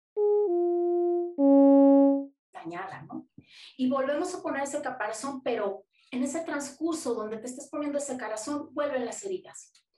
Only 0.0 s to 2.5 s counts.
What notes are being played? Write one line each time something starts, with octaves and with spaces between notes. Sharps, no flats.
G#4
F4
C#4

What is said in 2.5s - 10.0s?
dañada, ¿no? Y volvemos a poner ese caparazón, pero en ese transcurso donde te estás poniendo ese caparazón, vuelven las heridas.